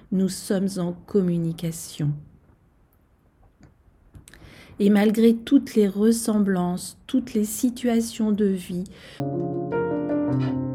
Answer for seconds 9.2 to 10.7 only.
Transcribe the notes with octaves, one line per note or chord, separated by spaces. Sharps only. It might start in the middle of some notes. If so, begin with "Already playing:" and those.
Already playing: C#3 D4
F3
F3
F3 A#4
D4
D4
C3
C3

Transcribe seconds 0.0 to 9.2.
nous sommes en communication. Et malgré toutes les ressemblances, toutes les situations de vie,